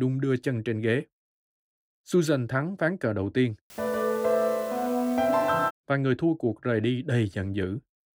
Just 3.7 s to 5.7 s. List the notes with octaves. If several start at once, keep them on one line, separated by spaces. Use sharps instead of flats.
A3 B4 D5
B4 D5
C5 E5
B3
C4 E5 G5
D4
A5 C6
D4
E3 E6 G6